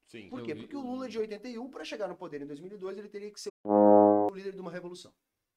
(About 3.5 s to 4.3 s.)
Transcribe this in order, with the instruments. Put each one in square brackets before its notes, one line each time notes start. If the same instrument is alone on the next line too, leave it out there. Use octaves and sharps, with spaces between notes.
[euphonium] G#2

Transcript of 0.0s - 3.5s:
Sim. Por quê? Porque o Lula de 81, para chegar no poder em 2002, ele teria que ser